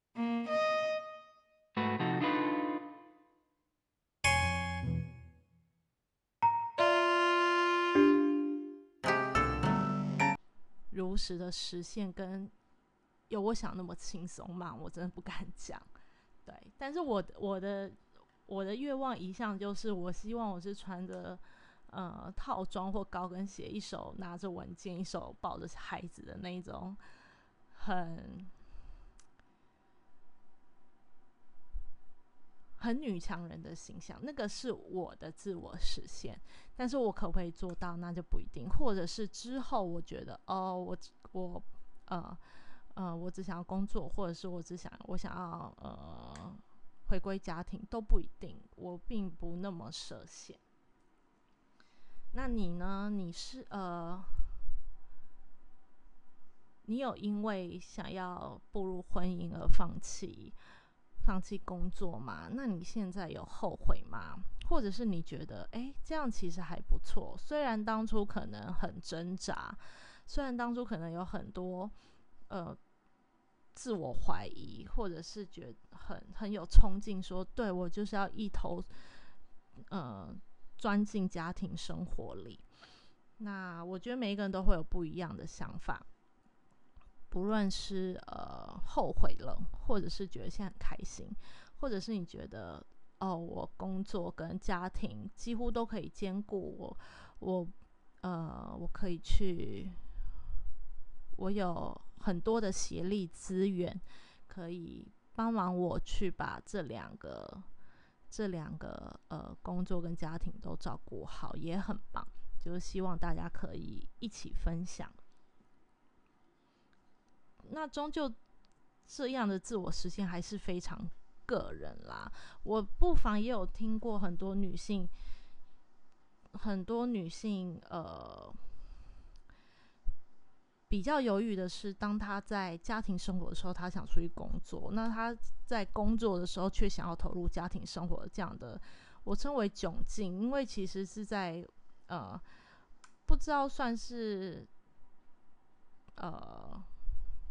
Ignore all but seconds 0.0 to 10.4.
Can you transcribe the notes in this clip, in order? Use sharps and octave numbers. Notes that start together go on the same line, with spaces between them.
A#3
D#5
G#2 A3 F#4 B4
C3 F3 D#4 F#4 A4
D4 D#4 F4 A4 B4
E1 C#5 G#5 C6
F2
E2 B2
A#5
F4 D5 E5
D4 G4
C3 G#3 G4
B1 A#2 D3 A4 E6
D3 F#3 G3 A3 B3
C#3 A5 A#5 D7